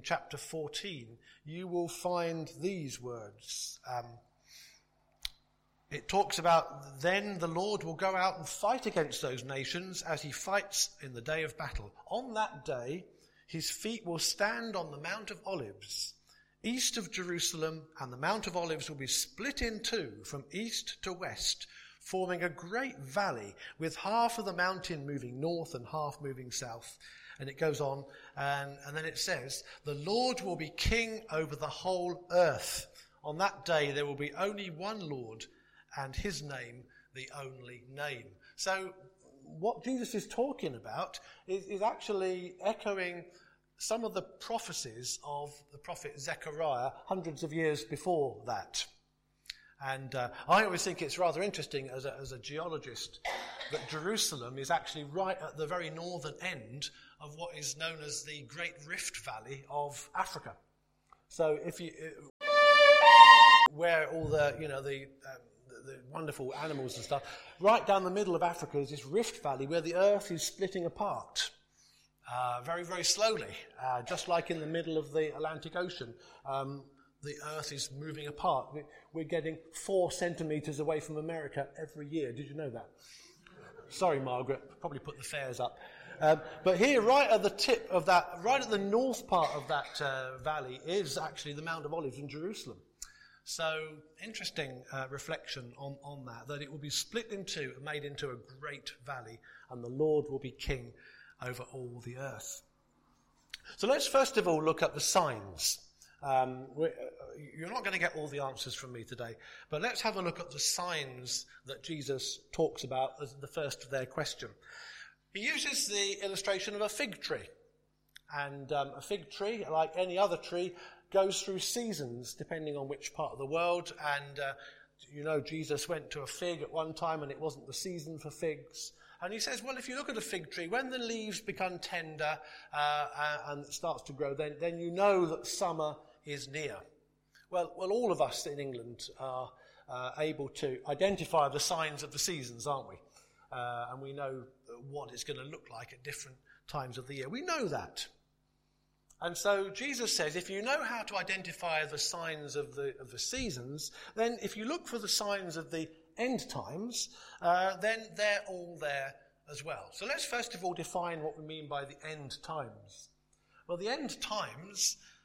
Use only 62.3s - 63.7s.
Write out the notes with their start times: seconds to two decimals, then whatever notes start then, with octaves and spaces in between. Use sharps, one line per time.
62.47 D5
63.06 A#5 C6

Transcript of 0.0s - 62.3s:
chapter 14, you will find these words. Um, it talks about then the Lord will go out and fight against those nations as he fights in the day of battle. On that day, his feet will stand on the Mount of Olives east of Jerusalem, and the Mount of Olives will be split in two from east to west, forming a great valley with half of the mountain moving north and half moving south. And it goes on, and, and then it says, the Lord will be king over the whole earth. On that day there will be only one Lord, and his name the only name. So what Jesus is talking about is, is actually echoing some of the prophecies of the prophet Zechariah hundreds of years before that. And uh, I always think it's rather interesting as a, as a geologist that Jerusalem is actually right at the very northern end of what is known as the Great Rift Valley of Africa. So if you, uh,